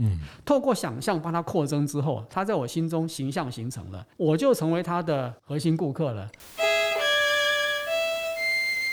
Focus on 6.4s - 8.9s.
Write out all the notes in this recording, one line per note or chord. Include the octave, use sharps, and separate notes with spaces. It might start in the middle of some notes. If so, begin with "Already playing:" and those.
G#4 E5
D5 G#6
E5
C7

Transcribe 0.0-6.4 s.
嗯，透过想象帮它扩增之后，它在我心中形象形成了，我就成为它的核心顾客了。